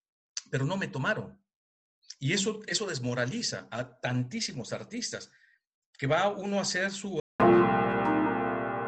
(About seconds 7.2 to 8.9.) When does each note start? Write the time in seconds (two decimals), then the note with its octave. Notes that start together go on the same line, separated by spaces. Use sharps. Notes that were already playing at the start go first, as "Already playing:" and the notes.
7.40 C2 A#2 F3 A3 F4
8.06 D#4